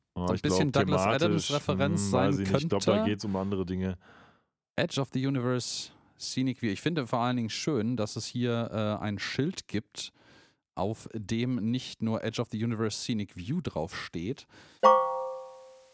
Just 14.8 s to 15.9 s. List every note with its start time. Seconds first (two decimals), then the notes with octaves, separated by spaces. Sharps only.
14.83 C5 F5 G5 A#5 C#6 D6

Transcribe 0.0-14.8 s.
Oh, ein bisschen glaub, Douglas Adams Referenz hm, sein könnte. Ich glaube, da geht es um andere Dinge. Edge of the Universe Scenic View. Ich finde vor allen Dingen schön, dass es hier äh, ein Schild gibt, auf dem nicht nur Edge of the Universe Scenic View draufsteht,